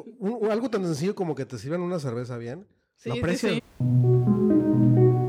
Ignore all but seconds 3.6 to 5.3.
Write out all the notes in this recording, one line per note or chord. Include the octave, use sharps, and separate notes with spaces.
B2
F#4
G#3
D#4
B2
F#4